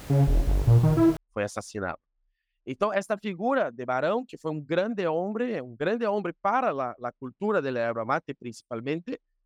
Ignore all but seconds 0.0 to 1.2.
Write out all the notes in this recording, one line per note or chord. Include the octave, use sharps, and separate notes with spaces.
C#3
E1
G1
A#2
D#3
E4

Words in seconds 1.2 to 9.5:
foi assassinado. Então, esta figura de Barão, que foi um grande homem, um grande homem para a, a cultura da erva mate, principalmente,